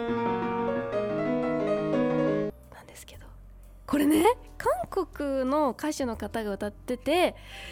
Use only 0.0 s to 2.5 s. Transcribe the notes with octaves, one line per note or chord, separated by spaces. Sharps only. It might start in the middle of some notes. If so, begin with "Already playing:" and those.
Already playing: A#3
A#2
A#4
F#3
A#2 A#4
A#3
C#5
A#2
G#3 D#5
D#3
E5
B3
D#3 E5
G#3
D#5
D#3
B3 C#5
D#3
C#5
G#3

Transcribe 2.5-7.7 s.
なんですけど。これね韓国の歌手の方が歌ってて